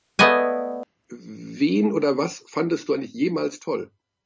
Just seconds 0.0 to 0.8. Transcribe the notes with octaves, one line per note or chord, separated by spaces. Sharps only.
A3 B3 D5 D#5 G#5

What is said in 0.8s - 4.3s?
Wen oder was fandest du eigentlich jemals toll?